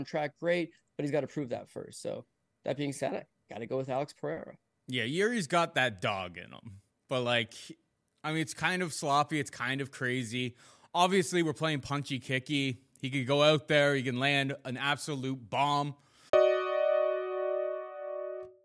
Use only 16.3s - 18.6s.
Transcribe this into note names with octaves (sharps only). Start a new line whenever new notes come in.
F#4 D5 D#5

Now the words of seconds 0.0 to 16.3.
track. Great, but he's got to prove that first. So that being said, I got to go with Alex Pereira. Yeah, Yuri's got that dog in him. But like I mean it's kind of sloppy, it's kind of crazy. Obviously, we're playing punchy kicky. He could go out there, he can land an absolute bomb